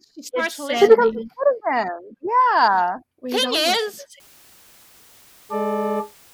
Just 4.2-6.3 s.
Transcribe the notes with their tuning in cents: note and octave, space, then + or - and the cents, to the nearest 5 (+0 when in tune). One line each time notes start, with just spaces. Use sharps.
G#3 +0 A4 -30 D5 +10